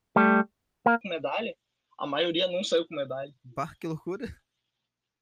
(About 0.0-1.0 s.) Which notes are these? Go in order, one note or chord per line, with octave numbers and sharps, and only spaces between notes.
G3 A3
A#3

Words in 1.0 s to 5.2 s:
com medalha, a maioria não saiu com medalha. bah, que loucura.